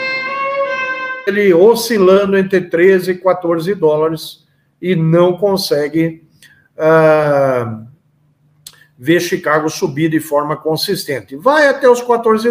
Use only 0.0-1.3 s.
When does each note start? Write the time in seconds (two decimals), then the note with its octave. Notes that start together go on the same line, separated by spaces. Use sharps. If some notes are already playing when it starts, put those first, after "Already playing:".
Already playing: C5
0.30 C#5
0.69 C5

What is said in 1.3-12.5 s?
ele oscilando entre 13 e 14 dólares e não consegue. Uh, ver Chicago subir de forma consistente. Vai até os 14